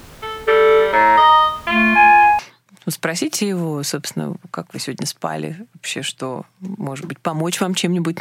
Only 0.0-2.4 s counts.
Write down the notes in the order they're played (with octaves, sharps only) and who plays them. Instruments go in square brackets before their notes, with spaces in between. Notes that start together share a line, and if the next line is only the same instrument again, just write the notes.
[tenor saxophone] A4
[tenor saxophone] G3 [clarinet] A4
[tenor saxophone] A2 [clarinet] A#5
[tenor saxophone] D#5
[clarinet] A3 [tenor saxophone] F4
[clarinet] G#5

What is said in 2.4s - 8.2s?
ну, спросите его, собственно, как вы сегодня спали, вообще что, может быть, помочь вам чем-нибудь